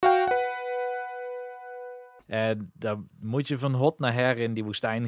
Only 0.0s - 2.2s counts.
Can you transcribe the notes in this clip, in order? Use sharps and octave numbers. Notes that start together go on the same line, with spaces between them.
F#4 F5 G5
B4 F#5